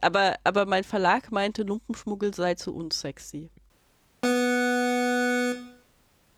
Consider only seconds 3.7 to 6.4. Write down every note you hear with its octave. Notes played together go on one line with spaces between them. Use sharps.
B3 F#5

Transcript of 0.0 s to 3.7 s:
Aber, aber mein Verlag meinte, Lumpenschmuggel sei zu unsexy.